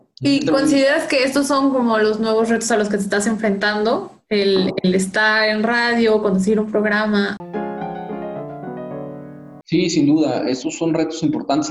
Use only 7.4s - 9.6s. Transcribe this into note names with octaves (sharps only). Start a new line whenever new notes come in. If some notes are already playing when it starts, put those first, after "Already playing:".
Already playing: F3 A5
G#3 C#4 F4 G#5
F#5
F3 G5
F#5
G#3 C#4 F4
D#5
D3 E5
F5
F#3 B3 F#5
D#5
D3 C#5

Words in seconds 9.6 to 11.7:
Sí, sin duda, esos son retos importantes.